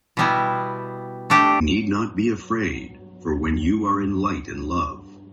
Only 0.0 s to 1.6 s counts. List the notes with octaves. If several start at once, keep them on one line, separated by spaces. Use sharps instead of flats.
B2 G3 B3 E4
A3 D4 G4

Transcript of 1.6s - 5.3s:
need not be afraid, for when you are in light and love,